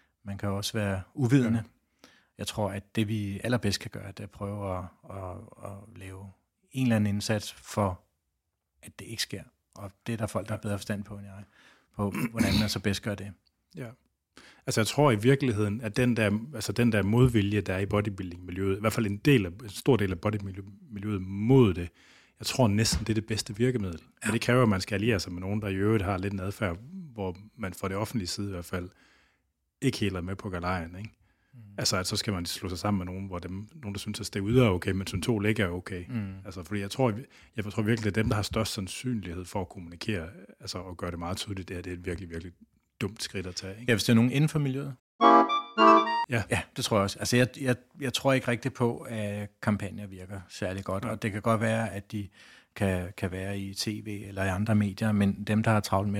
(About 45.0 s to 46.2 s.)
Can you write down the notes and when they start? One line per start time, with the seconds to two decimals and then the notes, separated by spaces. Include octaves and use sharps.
45.21 A#3 C#4 E4 G4 C#6
45.49 D6
45.78 A3 E4 G4 F6
45.87 E6
45.96 D6
46.06 A#5